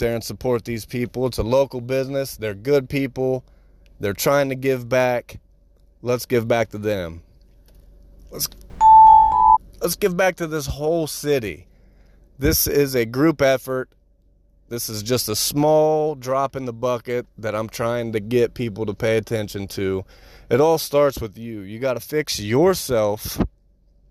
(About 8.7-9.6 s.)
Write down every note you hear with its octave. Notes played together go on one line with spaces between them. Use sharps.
A5
G#5
B5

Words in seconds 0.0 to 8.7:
there and support these people. It's a local business. They're good people. They're trying to give back. Let's give back to them. Let's